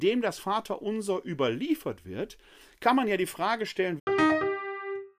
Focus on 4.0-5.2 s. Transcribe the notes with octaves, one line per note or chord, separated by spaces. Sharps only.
G4
D#4
D#5
G4